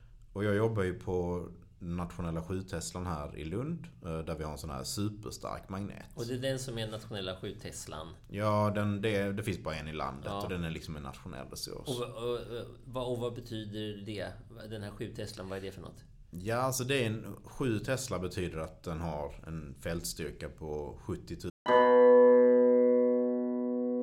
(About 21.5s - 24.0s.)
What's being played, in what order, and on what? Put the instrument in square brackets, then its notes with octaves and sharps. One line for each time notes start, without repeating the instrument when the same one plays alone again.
[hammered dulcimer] B2 B5